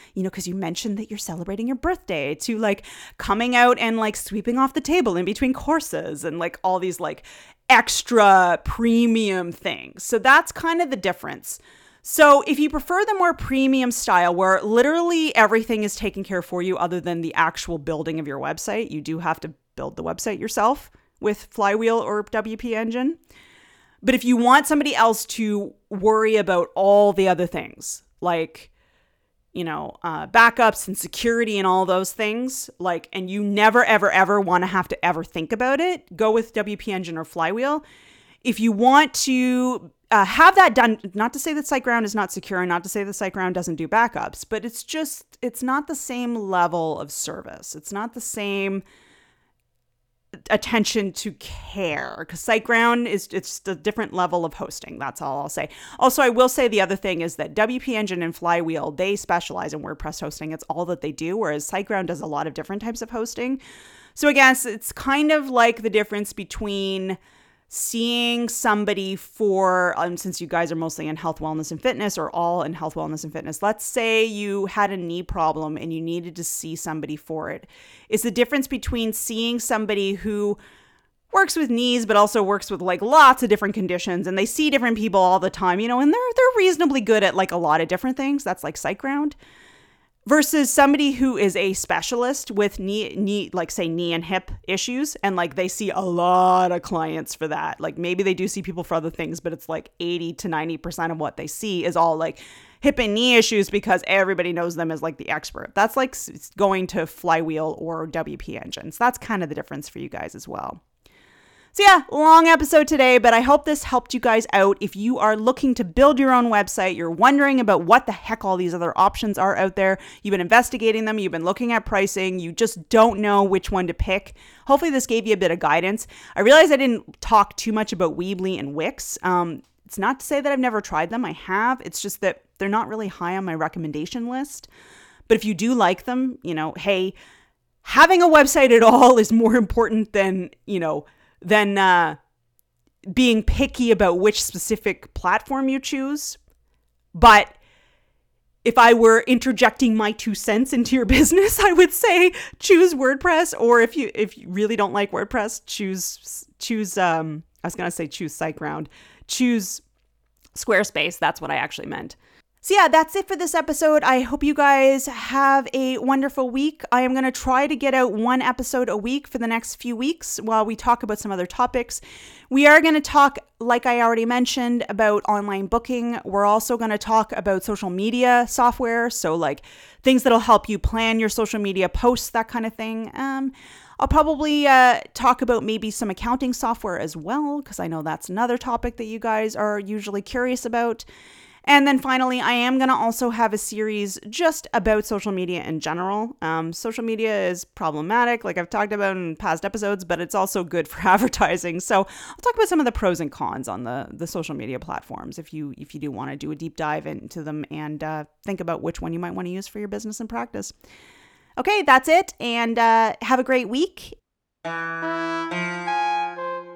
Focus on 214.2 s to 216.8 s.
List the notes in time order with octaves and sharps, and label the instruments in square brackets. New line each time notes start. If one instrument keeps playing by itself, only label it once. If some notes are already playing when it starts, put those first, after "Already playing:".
[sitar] E3
[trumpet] E4
[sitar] F3
[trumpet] G#5
C5